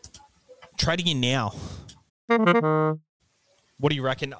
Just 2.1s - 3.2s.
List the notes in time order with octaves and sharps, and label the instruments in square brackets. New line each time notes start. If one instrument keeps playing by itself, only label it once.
[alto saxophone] A#3
A3
F3
A#3
D#3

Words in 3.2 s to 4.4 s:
What do you reckon?